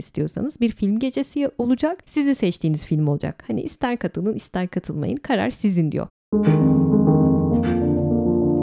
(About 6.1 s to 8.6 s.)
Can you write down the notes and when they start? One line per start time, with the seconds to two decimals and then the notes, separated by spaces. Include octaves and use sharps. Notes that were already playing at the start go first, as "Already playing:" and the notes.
6.32 G#3
6.47 D#3
6.61 F2
6.77 F2
6.92 G#3
7.07 D#3
7.21 F2
7.37 F2
7.51 A#3
7.66 F3
7.81 D3
7.96 D3
8.11 A#3
8.26 F3
8.41 D3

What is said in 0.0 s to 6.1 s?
istiyorsanız bir film gecesi olacak. Sizin seçtiğiniz film olacak. Hani ister katılın ister katılmayın karar sizin diyor.